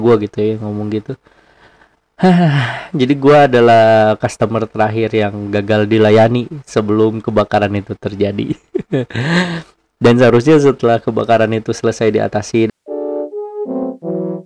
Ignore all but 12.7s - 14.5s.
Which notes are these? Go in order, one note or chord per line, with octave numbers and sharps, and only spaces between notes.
D4 F#4 G#4 A4 D5
G#4
F#3 A3 B3 C4
E3 F#3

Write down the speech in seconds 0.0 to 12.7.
gua gitu ya ngomong gitu jadi gua adalah customer terakhir yang gagal dilayani sebelum kebakaran itu terjadi. dan seharusnya setelah kebakaran itu selesai diatasi